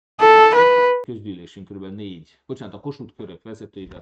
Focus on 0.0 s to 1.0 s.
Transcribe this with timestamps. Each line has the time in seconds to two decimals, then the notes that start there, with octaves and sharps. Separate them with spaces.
0.20 A4
0.54 B4